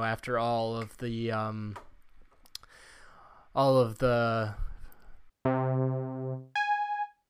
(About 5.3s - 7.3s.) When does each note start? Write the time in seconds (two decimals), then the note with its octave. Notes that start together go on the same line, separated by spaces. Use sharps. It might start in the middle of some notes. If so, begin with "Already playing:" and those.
5.45 C3
6.55 G#5